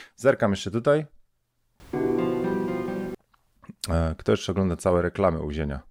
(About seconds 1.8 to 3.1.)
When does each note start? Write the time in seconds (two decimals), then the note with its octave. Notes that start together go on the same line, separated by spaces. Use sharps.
1.93 B2 D3 B3 E4 G4
2.18 F3
2.44 G3
2.68 F3
2.88 G3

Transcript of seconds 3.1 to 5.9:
E, kto jeszcze ogląda całe reklamy Uzienia?